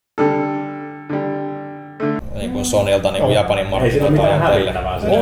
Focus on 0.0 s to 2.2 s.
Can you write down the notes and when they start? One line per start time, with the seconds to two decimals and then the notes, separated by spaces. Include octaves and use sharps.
0.18 D3 G3 A4
1.09 D3 G3
2.00 D3 A3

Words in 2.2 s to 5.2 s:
niin kuin Sonilta niin kuin Japanin Ei siinä ole markkinoita mitään ajatellen. hävittävää.